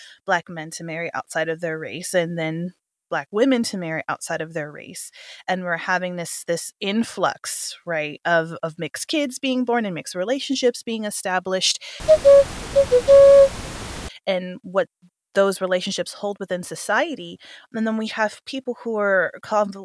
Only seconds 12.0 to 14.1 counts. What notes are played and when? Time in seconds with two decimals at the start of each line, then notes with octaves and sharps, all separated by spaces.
12.08 D#5
12.25 C#5
12.76 C#5
12.92 B4
13.08 C#5